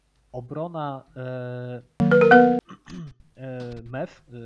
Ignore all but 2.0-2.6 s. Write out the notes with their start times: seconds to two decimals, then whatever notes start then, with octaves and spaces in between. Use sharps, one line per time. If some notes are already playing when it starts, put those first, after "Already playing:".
Already playing: D#3 F#3 A#3
2.11 B4
2.21 A#4
2.31 B3 B4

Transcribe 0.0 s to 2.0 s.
Obrona e,